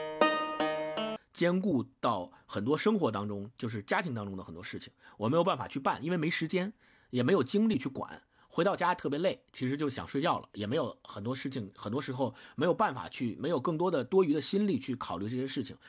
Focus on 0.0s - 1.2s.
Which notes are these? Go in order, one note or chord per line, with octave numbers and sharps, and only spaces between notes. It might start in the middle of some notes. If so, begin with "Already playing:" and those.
Already playing: D#3
D#4 D#5
D#3
A3